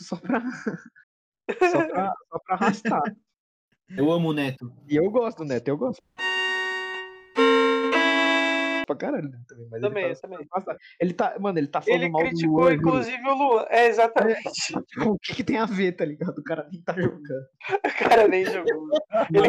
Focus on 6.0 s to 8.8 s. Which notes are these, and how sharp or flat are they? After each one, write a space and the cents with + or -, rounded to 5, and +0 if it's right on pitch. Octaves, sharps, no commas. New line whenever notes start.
F#4 +25 A#5 +0
C4 +35 A#4 -30
C#4 +0 E4 +0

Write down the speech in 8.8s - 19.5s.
pra caralho também. Mas também, ele tá, também. Ele tá, mano, ele tá falando ele mal criticou, do Luan. inclusive, o Luan. É, exatamente. É, o que, que, tem a ver, tá ligado? O cara nem tá jogando. o cara nem jogou. Ele